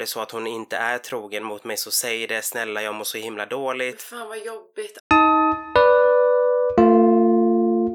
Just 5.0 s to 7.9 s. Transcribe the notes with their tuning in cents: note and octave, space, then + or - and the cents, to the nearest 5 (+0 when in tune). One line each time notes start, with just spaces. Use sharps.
D#4 +20 A5 +0 D#6 +25
B4 +0 D5 +0
A3 +40 F4 +0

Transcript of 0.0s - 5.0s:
så att hon inte är trogen mot mig så säg det, snälla jag mår så himla dåligt. Fan vad jobbigt.